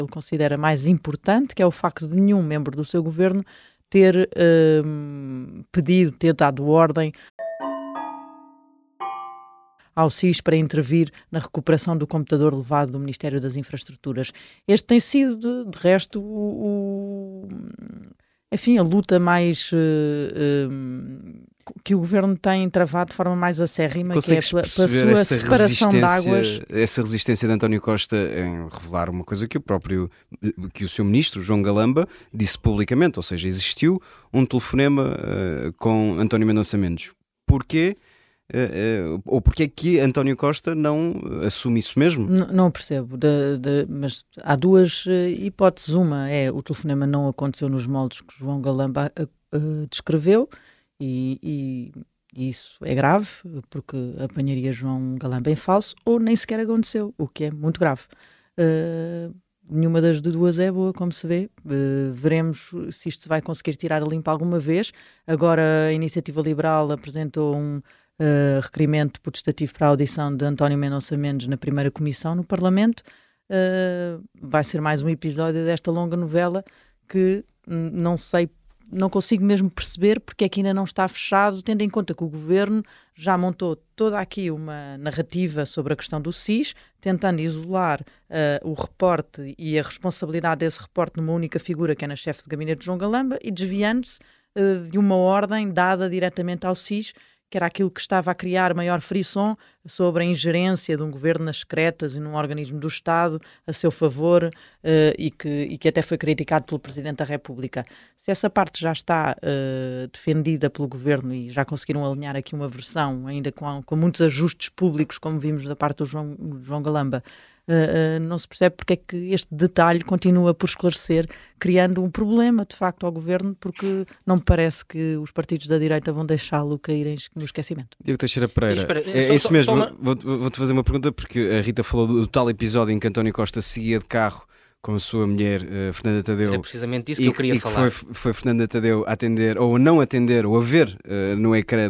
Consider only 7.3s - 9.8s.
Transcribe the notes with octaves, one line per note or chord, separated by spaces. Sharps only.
E5
C#4 E4 F4 E5 B5 C6
D#4 F5 A5 A#5 D#6
F4 G5 A5 C6 D6